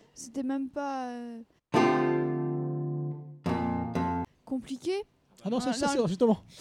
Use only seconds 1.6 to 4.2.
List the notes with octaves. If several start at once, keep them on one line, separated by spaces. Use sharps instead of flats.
D3 F3 A3 C4 F4 G4
F2 A#2
F2